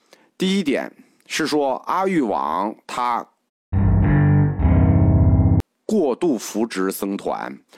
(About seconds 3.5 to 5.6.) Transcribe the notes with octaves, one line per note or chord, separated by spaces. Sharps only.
A1 G2
G2 D3
E2 G2 C3